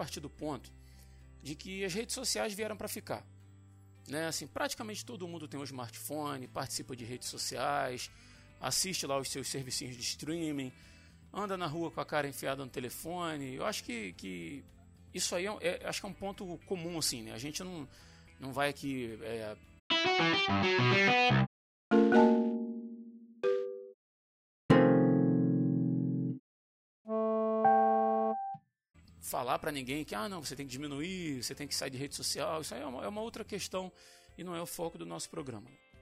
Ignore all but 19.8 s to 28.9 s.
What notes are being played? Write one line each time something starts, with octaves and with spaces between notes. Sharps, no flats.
E4
F#4
E3
G4
G2
F#3
B2
G3
B3
C2
A3 C#4 F4 A4 A#4
A#3 F#4 A#4 D#5 G#5 A5
G4 B4
C3 D#3 F3 A3 C4 C#4
A3
G5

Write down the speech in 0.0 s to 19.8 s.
partir do ponto de que as redes sociais vieram para ficar. Né? Assim, praticamente todo mundo tem um smartphone, participa de redes sociais, assiste lá os seus serviços de streaming, anda na rua com a cara enfiada no telefone. Eu acho que, que isso aí é, é acho que é um ponto comum, assim, né? A gente não, não vai aqui é,